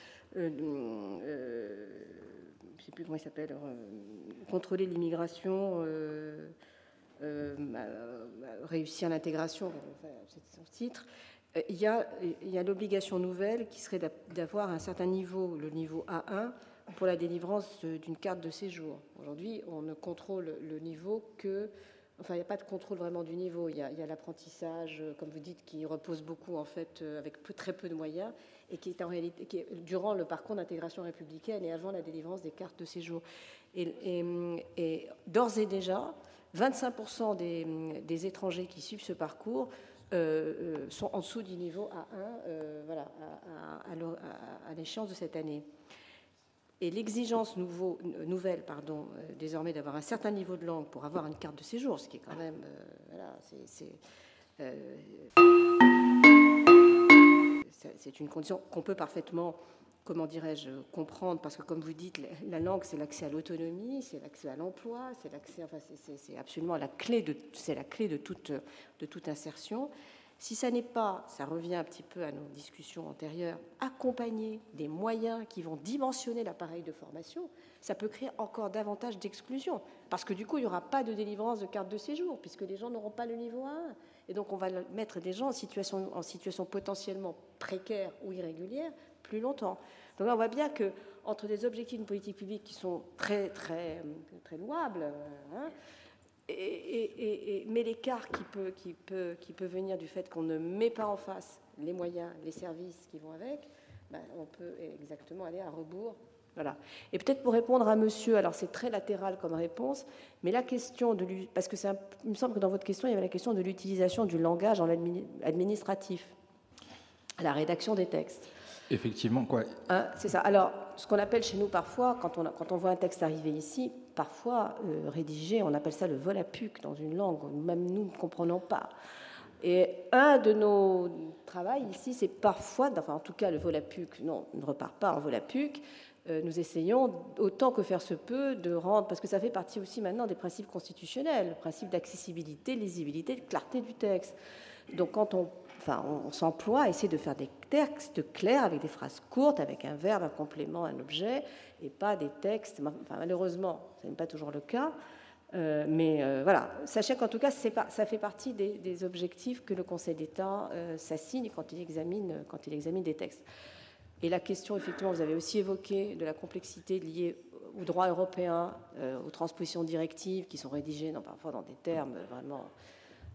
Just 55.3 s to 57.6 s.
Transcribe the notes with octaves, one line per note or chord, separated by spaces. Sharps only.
F4
B3
D4
F4
D4